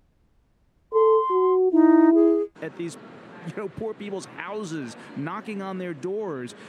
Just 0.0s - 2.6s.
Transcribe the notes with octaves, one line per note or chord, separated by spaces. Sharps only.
A4 C6
F#4
D#4 E4
G#4